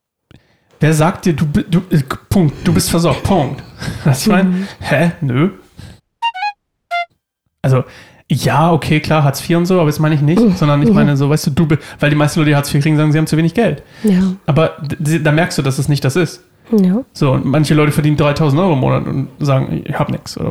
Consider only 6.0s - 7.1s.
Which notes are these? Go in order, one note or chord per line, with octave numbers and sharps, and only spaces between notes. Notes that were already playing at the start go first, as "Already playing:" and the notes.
A#5
F#5
G#5
F5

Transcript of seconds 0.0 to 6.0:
wer sagt dir, du, du äh, Punkt, du bist versorgt, Punkt. Was ich meine? Mhm. Hä? Nö.